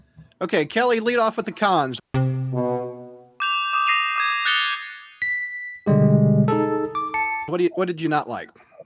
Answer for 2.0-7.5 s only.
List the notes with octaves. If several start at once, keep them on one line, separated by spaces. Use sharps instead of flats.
C3
B2
D6 G6 F7
D6 D#6
D#6 A#6 C7 D#7 F7
D6 D#6 G#6
F#6 G6 A6 C#7 F7 G7
B6
B2 D3 G3 G#3 G4
D#4 G#4 A4
D6
A5 C#7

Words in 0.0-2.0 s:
Okay, Kelly, lead off with the cons.